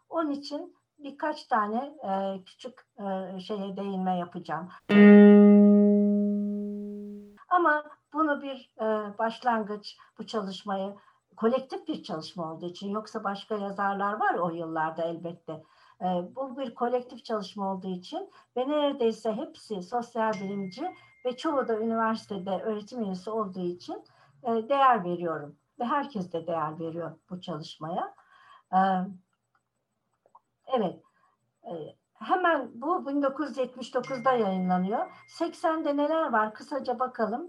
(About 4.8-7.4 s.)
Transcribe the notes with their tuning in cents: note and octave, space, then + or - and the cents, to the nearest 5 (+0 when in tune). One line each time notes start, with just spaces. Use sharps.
G#3 -20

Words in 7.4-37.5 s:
Ama bunu bir e, başlangıç bu çalışmayı kolektif bir çalışma olduğu için yoksa başka yazarlar var o yıllarda elbette. E, bu bir kolektif çalışma olduğu için ve neredeyse hepsi sosyal bilimci ve çoğu da üniversitede öğretim üyesi olduğu için e, değer veriyorum ve herkes de değer veriyor bu çalışmaya. E, evet. E, Hemen bu 1979'da yayınlanıyor. 80'de neler var kısaca bakalım.